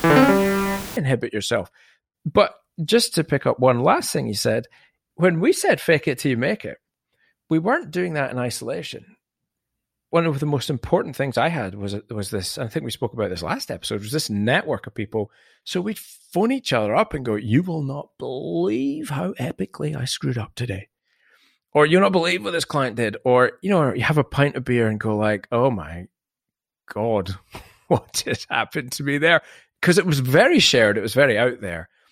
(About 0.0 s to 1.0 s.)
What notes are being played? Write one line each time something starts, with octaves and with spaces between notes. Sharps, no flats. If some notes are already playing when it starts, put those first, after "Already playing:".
E3
D3
C4
C#4
G3